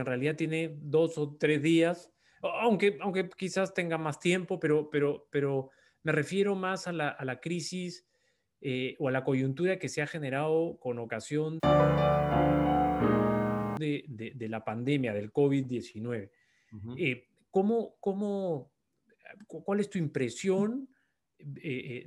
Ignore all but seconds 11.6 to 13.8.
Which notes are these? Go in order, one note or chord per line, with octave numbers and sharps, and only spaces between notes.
D2 D3 F3 D5
B4
D5
D2 D3 F3 F5
F#5
A#2 G#3 D#4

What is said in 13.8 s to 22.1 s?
de, la pandemia del COVID-19. Eh, ¿cómo, cuál es tu impresión eh,